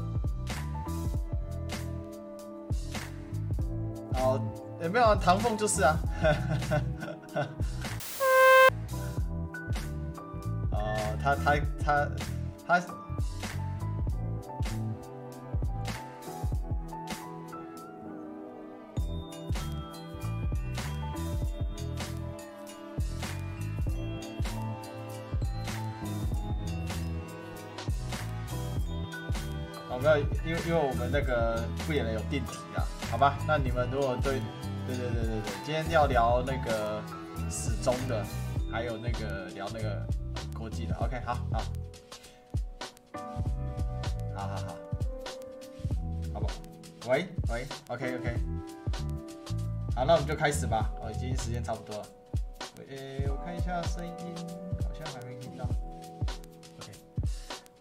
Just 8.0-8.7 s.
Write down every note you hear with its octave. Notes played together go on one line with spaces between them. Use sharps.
C5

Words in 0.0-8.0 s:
好，有没有唐凤就是啊？